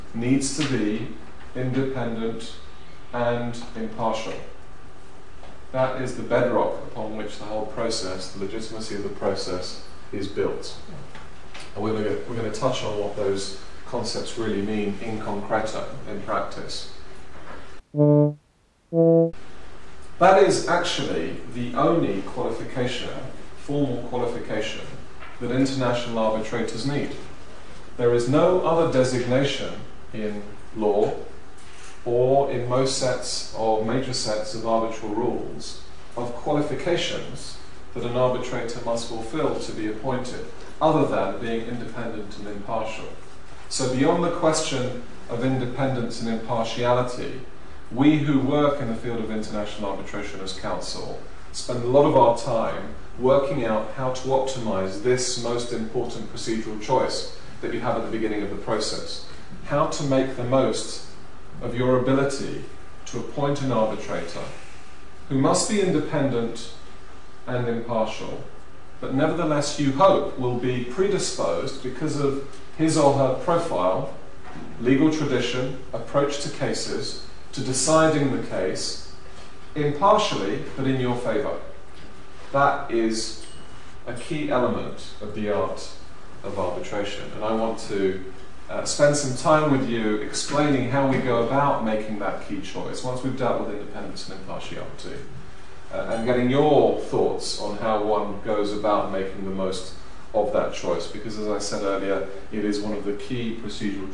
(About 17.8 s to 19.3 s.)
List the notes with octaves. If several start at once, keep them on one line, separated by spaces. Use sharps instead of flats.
D3
E3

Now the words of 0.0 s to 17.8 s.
needs to be independent and impartial. That is the bedrock upon which the whole process, the legitimacy of the process, is built. And we're going, to, we're going to touch on what those concepts really mean in concreto, in practice.